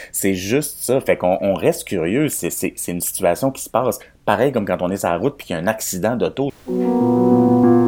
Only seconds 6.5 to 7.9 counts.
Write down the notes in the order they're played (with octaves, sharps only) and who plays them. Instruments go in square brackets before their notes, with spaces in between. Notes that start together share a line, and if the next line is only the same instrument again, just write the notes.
[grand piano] F#3 [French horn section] B3
[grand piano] A#3
A#2
F#3
A#2
A#2
A#2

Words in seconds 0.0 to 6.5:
C'est juste ça. Fait qu'on on reste curieux. C'est une situation qui se passe. Pareil comme quand on est sur la route puis qu'il y a un accident d'auto,